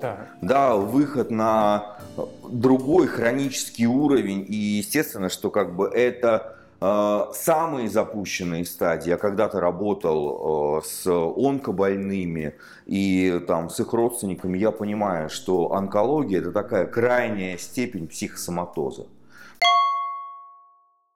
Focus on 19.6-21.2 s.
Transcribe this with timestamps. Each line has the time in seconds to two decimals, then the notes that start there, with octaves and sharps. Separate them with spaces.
19.62 F5 C#6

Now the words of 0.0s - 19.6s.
Да. да, выход на другой хронический уровень. И естественно, что как бы это э, самые запущенные стадии. Я когда-то работал э, с онкобольными и там, с их родственниками. Я понимаю, что онкология это такая крайняя степень психосоматоза